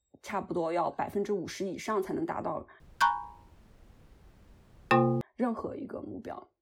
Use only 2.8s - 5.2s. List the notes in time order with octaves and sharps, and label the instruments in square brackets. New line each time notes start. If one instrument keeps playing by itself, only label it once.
[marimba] G#5 A#5 B5 C#6 F#6 G6
C3 A#3 F4 C5 G5 C6